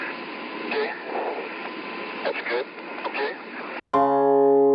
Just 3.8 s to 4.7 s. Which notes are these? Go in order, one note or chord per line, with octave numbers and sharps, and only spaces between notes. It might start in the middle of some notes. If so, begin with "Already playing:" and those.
C#3 A5 C6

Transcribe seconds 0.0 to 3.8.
Okay. That's good. Okay.